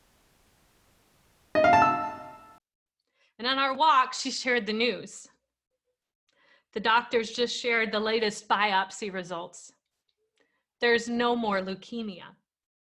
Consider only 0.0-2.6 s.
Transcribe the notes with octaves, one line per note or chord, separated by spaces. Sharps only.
D#5
F5
A5
E6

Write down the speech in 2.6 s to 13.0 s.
And on our walk, she shared the news. The doctors just shared the latest biopsy results. There's no more leukemia.